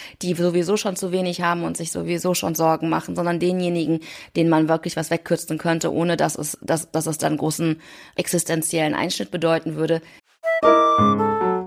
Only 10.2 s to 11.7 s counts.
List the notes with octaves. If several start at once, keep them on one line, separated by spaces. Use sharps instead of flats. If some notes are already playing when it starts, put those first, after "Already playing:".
E5
E4 A#4 D#5 D6
G#2 C#3
A4
F#3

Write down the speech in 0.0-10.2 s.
die sowieso schon zu wenig haben und sich sowieso schon Sorgen machen, sondern denjenigen, denen man wirklich was wegkürzen könnte, ohne dass es, dass, dass es dann großen existenziellen Einschnitt bedeuten würde